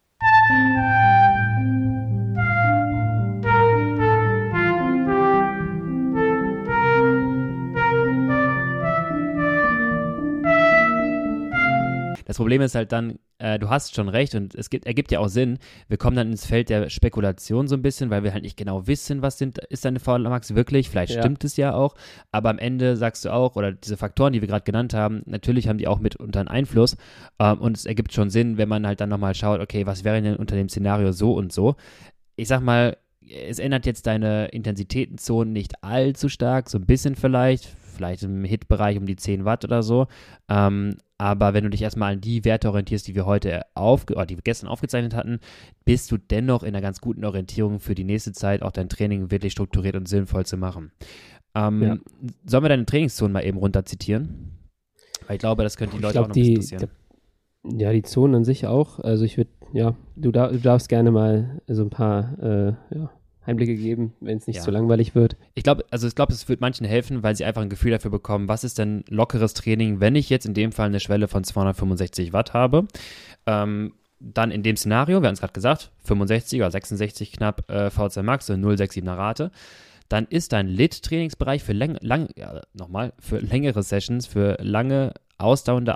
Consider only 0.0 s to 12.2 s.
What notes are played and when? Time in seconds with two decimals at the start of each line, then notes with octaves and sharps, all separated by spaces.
0.22 A2 A5
0.50 C4
0.76 A2 G5
1.03 G3
1.29 A2
1.57 C4
1.84 A2
2.11 G3
2.38 A2 F5
2.64 D4
2.91 A2
3.18 G3
3.45 A2 A#4
3.72 D4
3.99 A2 A4
4.25 G3
4.52 E3 F4
4.80 C4
5.07 E3 G4
5.34 G3
5.60 E3
5.87 C4
6.14 E3 A4
6.41 G3
6.68 C3 A#4
6.95 C4
7.22 C3
7.49 F3
7.75 C3 A#4
8.03 C4
8.29 C3 D5
8.56 F3
8.83 E3 E5
9.10 D4
9.37 E3 D5
9.64 A#3
9.91 E3
10.18 D4
10.44 E3 E5
10.72 A#3
10.99 D4
11.25 A3
11.53 C3 F5
11.79 F3